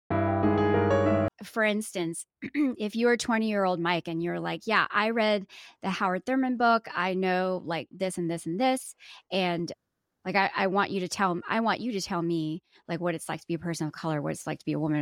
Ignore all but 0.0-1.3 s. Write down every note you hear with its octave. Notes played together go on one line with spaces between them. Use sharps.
G2 E4
G4
D#3 G#3 G#4
G#4
G2 A#4
C#5
D#3 G#3 E5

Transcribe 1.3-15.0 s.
for instance if you're 20 year old mike and you're like yeah i read the howard thurman book. I know like this and this and this and like I, I want you to tell i want you to tell me like what it's like to be a person of color what it's like to be a woman